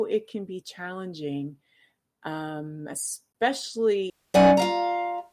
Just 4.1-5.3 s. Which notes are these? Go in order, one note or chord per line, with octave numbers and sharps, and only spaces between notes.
F#2 D#4 A4 D5 F#5 G#5
F4 F5 A#5